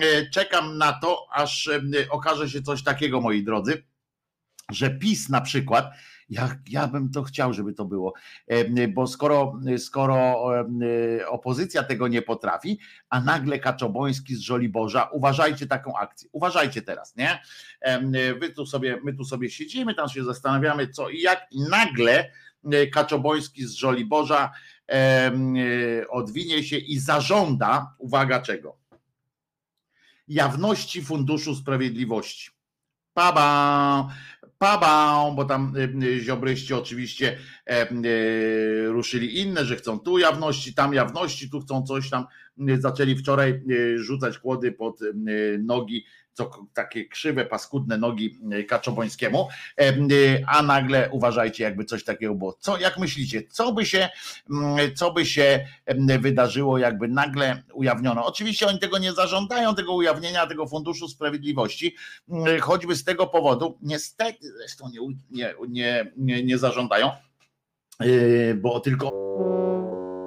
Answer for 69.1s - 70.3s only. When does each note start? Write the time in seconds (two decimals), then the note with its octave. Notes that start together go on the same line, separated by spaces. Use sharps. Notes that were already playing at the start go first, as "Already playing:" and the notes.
Already playing: G2
69.37 F#3
69.73 A2
69.91 F#2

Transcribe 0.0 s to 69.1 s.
e, czekam na to, aż okaże się coś takiego, moi drodzy, że PiS na przykład, ja, ja bym to chciał, żeby to było, bo skoro, skoro opozycja tego nie potrafi, a nagle Kaczoboński z Żoliborza, uważajcie taką akcję, uważajcie teraz, nie? Wy tu sobie, my tu sobie siedzimy, tam się zastanawiamy co i jak i nagle e, Kaczoboński z em, e, odwinie się i zażąda, uwaga czego? Jawności Funduszu Sprawiedliwości. Paba, paba, bo tam e, ziobryści oczywiście e, e, ruszyli inne, że chcą tu jawności, tam jawności, tu chcą coś tam. Zaczęli wczoraj rzucać kłody pod nogi, co takie krzywe, paskudne nogi e, Kaczobońskiemu, E, e, a nagle uważajcie, jakby coś takiego było. Co, jak myślicie, co by się, co by się wydarzyło, jakby nagle ujawniono? Oczywiście oni tego nie zażądają, tego ujawnienia, tego Funduszu Sprawiedliwości, choćby z tego powodu, niestety zresztą nie, nie, nie, nie, zażądają, bo tylko